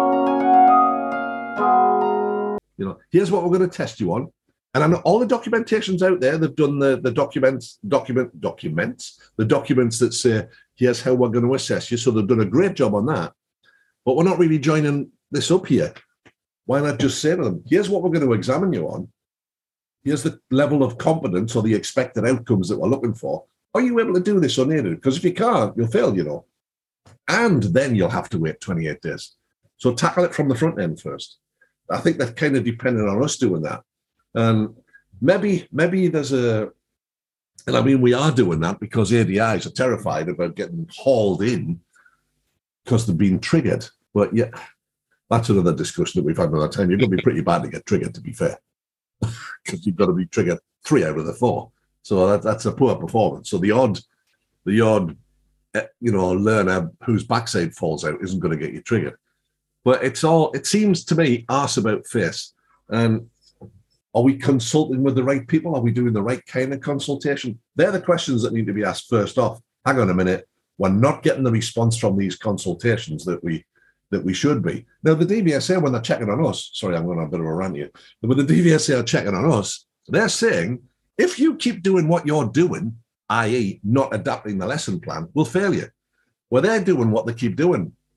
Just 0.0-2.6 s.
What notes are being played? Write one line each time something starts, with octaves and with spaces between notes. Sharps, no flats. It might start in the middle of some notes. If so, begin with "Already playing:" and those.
Already playing: B2 A#3 C#4 C#5
A#5
G#5
F#5
F5
D#5
F5
B2 G#3 B3 G#5
A#5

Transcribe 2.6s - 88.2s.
You know, here's what we're going to test you on. And I know all the documentation's out there. They've done the, the documents, document documents, the documents that say, here's how we're going to assess you. So they've done a great job on that. But we're not really joining this up here. Why not just say to them, here's what we're going to examine you on. Here's the level of competence or the expected outcomes that we're looking for. Are you able to do this unaided? Because if you can't, you'll fail, you know. And then you'll have to wait 28 days. So tackle it from the front end first. I think that's kind of dependent on us doing that. And maybe maybe there's a and I mean we are doing that because ADIs are terrified about getting hauled in because they've been triggered. But yeah, that's another discussion that we've had another time. You're going to be pretty bad to get triggered, to be fair, because you've got to be triggered three out of the four. So that, that's a poor performance. So the odd, the odd, eh, you know, learner whose backside falls out isn't going to get you triggered. But it's all. It seems to me arse about face, and are we consulting with the right people? Are we doing the right kind of consultation? They're the questions that need to be asked first off. Hang on a minute. We're not getting the response from these consultations that we that we should be. Now, the DVSA, when they're checking on us, sorry, I'm going on a bit of a rant here, but when the DVSA are checking on us, they're saying if you keep doing what you're doing, i.e., not adapting the lesson plan, we'll fail you. Well, they're doing what they keep doing.